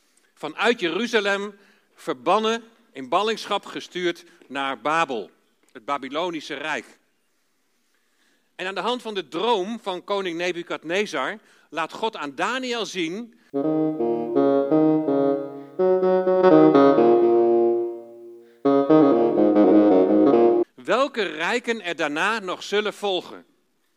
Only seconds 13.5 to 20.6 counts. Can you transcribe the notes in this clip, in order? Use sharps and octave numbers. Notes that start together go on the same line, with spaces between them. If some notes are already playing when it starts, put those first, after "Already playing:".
C#3
D#3
A#2
C#3
D#3
C#3
F#3
F#3
F#3
F#3
D#3
C#3
A#2
A#2
C#3
D#3
C#3
A#2
G#2
G#2
F#2
G#2
F#2
G#2
C#3
A#2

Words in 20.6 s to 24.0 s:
welke rijken er daarna nog zullen volgen.